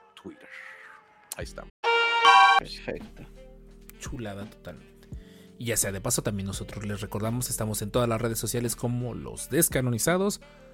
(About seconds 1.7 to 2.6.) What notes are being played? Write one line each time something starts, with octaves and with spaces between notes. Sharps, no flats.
A#4
G5 B5 C#6